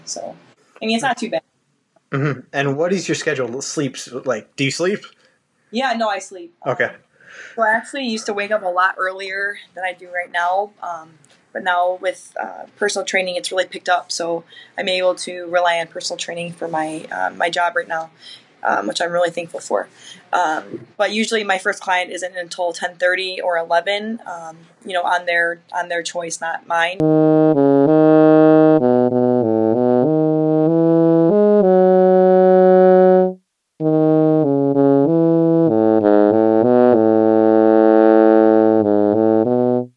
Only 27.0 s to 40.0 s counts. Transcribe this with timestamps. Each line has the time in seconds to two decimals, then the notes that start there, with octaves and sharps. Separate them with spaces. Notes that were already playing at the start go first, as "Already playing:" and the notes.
Already playing: D#3
27.55 C#3
27.86 D#3
28.81 B2
29.11 B2
29.43 A2
29.75 B2
30.05 D#3
30.68 E3
31.31 G#3
31.62 F#3
33.81 D#3
34.44 C#3
34.75 C#3
35.08 E3
35.69 A2
36.01 G#2
36.32 A2
36.63 B2
36.95 A2
38.83 G#2
39.14 A2
39.46 B2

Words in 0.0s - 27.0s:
So I mean, it's not too bad. mhm. and what is your schedule? Sleeps like? Do you sleep? Yeah, no, I sleep. Um, Okay. So I actually used to wake up a lot earlier than I do right now. Um, but now with uh, personal training, it's really picked up. So I'm able to rely on personal training for my uh, my job right now, um, which I'm really thankful for. Um, but usually my first client isn't until 10:30 or 11. Um, you know, on their on their choice, not mine.